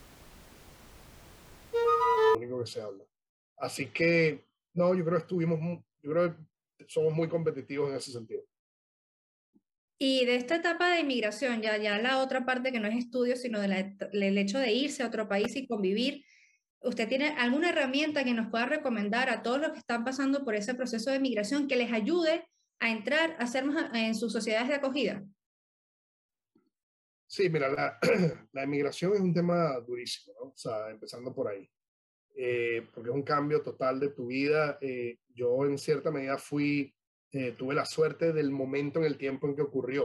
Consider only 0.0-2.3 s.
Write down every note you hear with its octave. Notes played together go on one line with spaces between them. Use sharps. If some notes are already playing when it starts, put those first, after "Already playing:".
A#4
D#6
B5
A4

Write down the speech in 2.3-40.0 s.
único que se habla. Así que, no, yo creo estuvimos, yo creo que somos muy competitivos en ese sentido. Y de esta etapa de inmigración, ya, ya la otra parte que no es estudio, sino del de hecho de irse a otro país y convivir, ¿usted tiene alguna herramienta que nos pueda recomendar a todos los que están pasando por ese proceso de migración que les ayude a entrar a ser más en sus sociedades de acogida? Sí, mira, la, la emigración es un tema durísimo, ¿no? O sea, empezando por ahí. Eh, porque es un cambio total de tu vida. Eh, yo en cierta medida fui, eh, tuve la suerte del momento en el tiempo en que ocurrió.